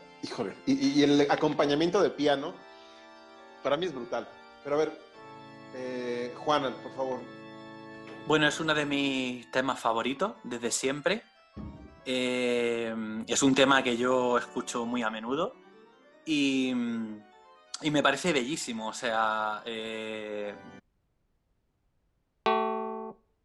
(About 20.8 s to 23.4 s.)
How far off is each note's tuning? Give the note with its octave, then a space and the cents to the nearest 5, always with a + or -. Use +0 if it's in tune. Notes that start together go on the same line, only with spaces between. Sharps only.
A3 +5 G4 -45